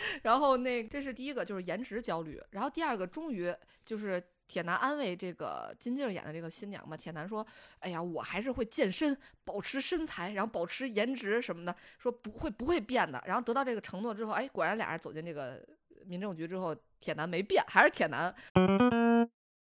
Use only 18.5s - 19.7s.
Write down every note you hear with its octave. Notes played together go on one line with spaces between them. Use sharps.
F#3
G3
B3
A#3